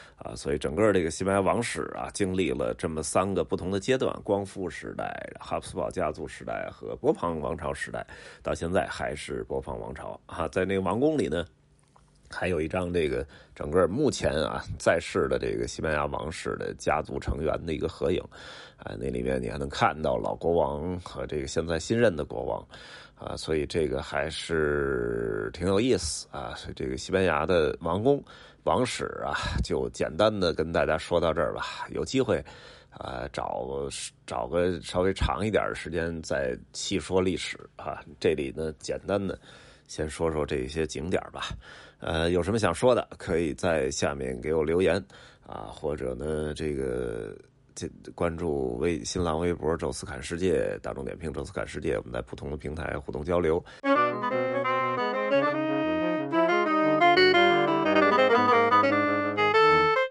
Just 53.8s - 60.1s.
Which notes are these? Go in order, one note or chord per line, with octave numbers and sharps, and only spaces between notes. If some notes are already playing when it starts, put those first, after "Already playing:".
C#4
B2 D4
G#3
B3
B2 C4
B2
C#4
B2 C4
B2
G#3 B3
G#3 C4
C#3 C#4
D4
C#3
D#4
C#3
F2
F3
C#3
F3 E4
G#3 F4
G3 D#4
D3
D3 F4
G2 F#4
G3 F4
D3
G3 E4
G2 D#4
D#4
G#3 D4
B3
G#2 C4
A#3
G#2 B3
B3
G#2 A#3
G#2 B3
G#2 C#4
D4
G#2
G#2
D#3 G#4
D#3 A4
E2
C5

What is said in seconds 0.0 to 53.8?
啊，所以整个这个西班牙王室啊，经历了这么三个不同的阶段：光复时代、哈布斯堡家族时代和波旁王朝时代，到现在还是波旁王朝啊，在那个王宫里呢。还有一张这个整个目前啊在世的这个西班牙王室的家族成员的一个合影，啊，那里面你还能看到老国王和这个现在新任的国王，啊，所以这个还是挺有意思啊。所以这个西班牙的王宫王室啊，就简单的跟大家说到这儿吧。有机会啊，找找个稍微长一点的时间再细说历史啊。这里呢，简单的。先说说这些景点吧，呃，有什么想说的，可以在下面给我留言。啊，或者呢，这个这关注微新浪微博“宙斯侃世界”、大众点评“宙斯侃世界”，我们在不同的平台互动交流，